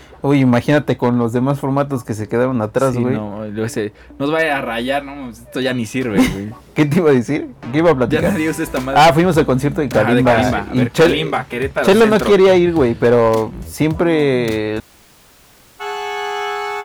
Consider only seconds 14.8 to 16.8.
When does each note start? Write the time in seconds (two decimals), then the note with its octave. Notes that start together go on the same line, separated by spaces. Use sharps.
15.80 G#4 F#5 A5 C#6 E6 F#6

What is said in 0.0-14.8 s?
Uy, imagínate con los demás formatos que se quedaron atrás, Sí, güey. no, y luego ese, nos vaya a rayar, no, esto ya ni sirve, güey. ¿Qué te iba a decir? ¿Qué iba a Ya platicar? nadie usa esta madre. Ah, fuimos al concierto de de Kalimba. Kalimba. A y ver, Chel- Kalimba, Querétaro. Chelo no quería ir, güey, pero siempre.